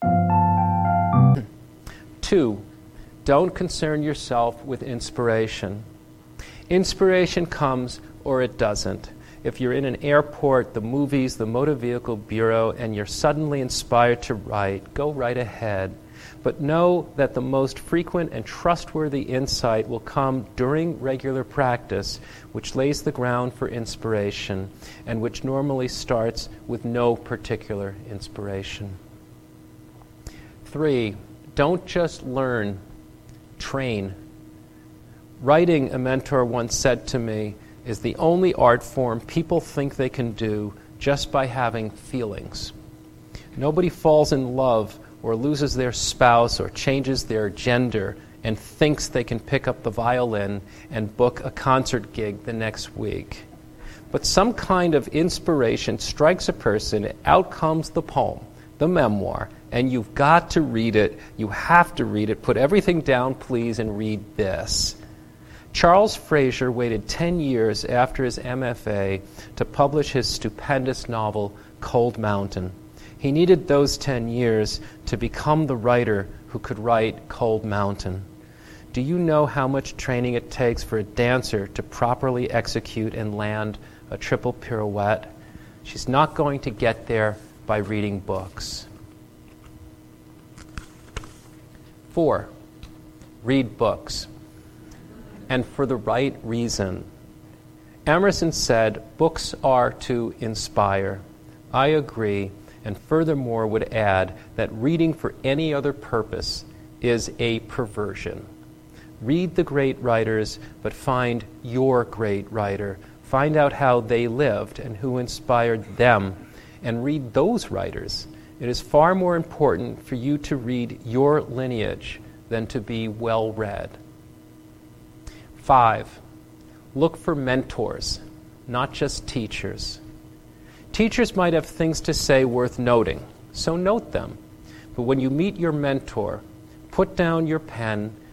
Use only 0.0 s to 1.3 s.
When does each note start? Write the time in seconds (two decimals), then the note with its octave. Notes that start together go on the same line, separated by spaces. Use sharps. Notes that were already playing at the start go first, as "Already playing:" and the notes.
0.02 G2 F3 B3 F5
0.30 A5
0.57 G5
0.85 F5
1.13 C3 G3 B3 D6